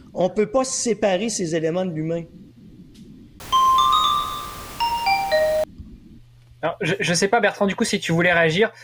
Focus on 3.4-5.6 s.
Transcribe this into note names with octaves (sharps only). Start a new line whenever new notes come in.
C6
D6
D#6
D6
A#5
G5
D#5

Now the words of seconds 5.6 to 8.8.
Je ne sais pas, Bertrand, du coup, si tu voulais réagir.